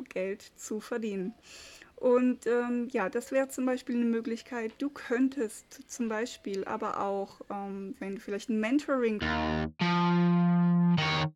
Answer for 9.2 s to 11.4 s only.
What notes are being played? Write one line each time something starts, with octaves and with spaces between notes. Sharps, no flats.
D#2
F3
D#3 C#5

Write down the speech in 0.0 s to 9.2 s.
Geld zu verdienen. Und ähm, ja, das wäre zum Beispiel eine Möglichkeit. Du könntest zum Beispiel aber auch, ähm, wenn du vielleicht ein Mentoring